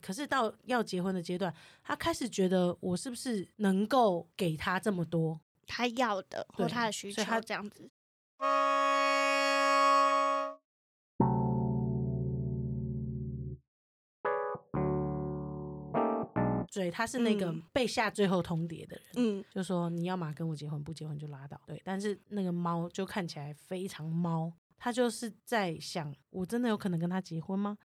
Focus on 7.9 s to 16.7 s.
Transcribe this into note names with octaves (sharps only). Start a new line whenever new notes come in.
C#4 D#5 C#6
D2 C3 F#3 A3
G#4 B4 C#5 D5
D2 F#3
A3 A#3 C#4 D#4 G4 A4
B1 G#3 D4 A5